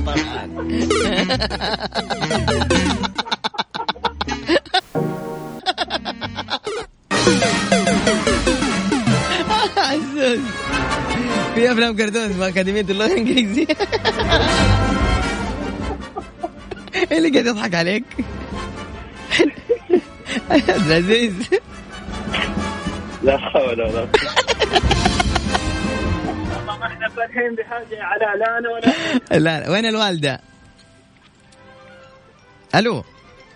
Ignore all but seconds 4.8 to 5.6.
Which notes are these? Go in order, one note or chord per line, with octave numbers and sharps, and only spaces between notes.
C3 D#3 F#3 A#3 C#5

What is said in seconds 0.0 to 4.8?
طبعا.